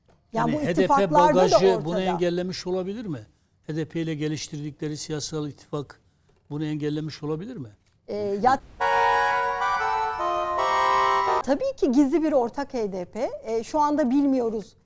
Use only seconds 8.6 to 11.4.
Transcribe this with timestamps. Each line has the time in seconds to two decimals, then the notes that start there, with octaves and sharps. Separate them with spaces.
8.81 A#4 C#5 F#5 G#5 A#5 B5
9.61 F#5 G5 B5 D6
9.80 A4 E6
10.19 F4 D#5
10.58 G4 C5 E5 A#5 B5 C#6
11.27 F#4 G4 A#4 D#5 A5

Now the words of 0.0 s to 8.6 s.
Yani Yani bu HDP bagajı bunu engellemiş olabilir mi? HDP ile geliştirdikleri siyasal ittifak bunu engellemiş olabilir mi? E, ya